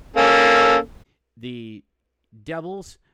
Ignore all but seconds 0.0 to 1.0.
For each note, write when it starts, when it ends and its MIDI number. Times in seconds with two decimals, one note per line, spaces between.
0.17 0.76 58
0.17 0.76 61
0.17 0.76 69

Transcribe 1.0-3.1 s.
the Devils